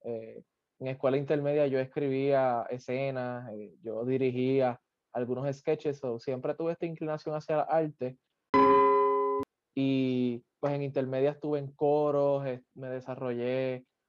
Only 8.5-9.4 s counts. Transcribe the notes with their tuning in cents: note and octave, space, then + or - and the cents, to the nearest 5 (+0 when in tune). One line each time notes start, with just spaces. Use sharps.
C#4 -30 G#4 -30 B5 +35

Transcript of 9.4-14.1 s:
Y pues en intermedia estuve en coros, me desarrollé